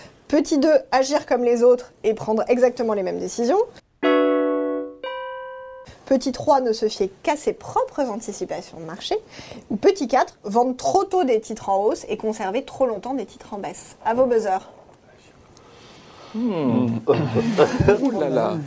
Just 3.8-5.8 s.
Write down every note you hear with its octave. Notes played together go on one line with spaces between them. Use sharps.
D4 F#4 B4 E5 C#6 E6
C5 B5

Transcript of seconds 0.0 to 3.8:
Petit 2, agir comme les autres et prendre exactement les mêmes décisions.